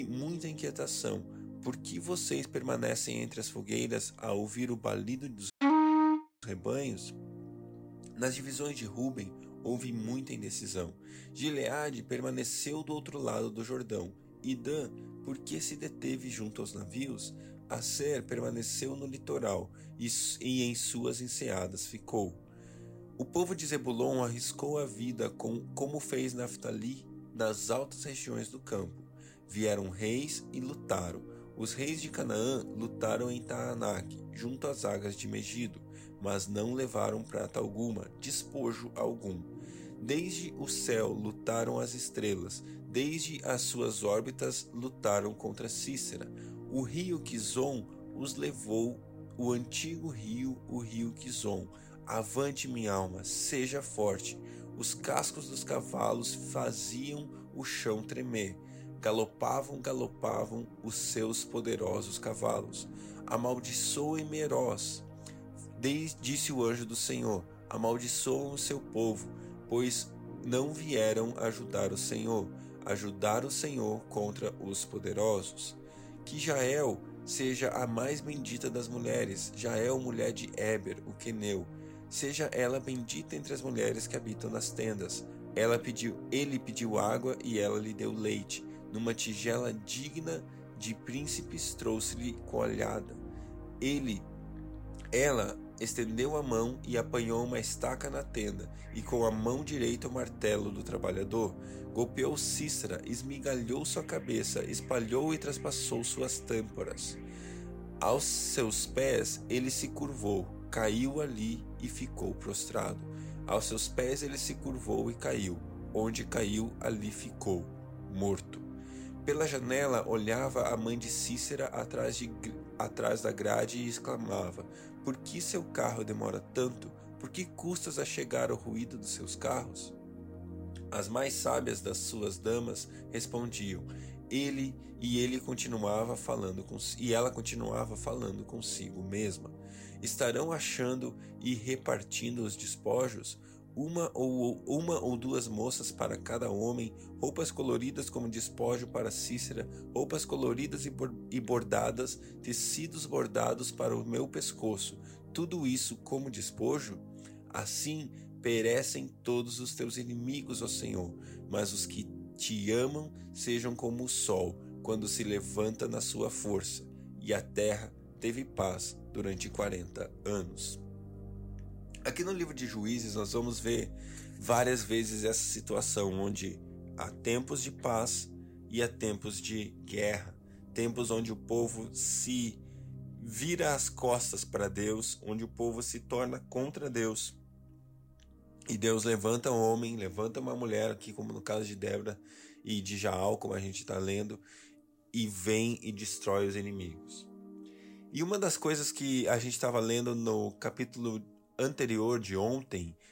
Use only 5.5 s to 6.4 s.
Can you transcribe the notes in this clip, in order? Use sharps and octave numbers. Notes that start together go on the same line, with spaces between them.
C#4
D#4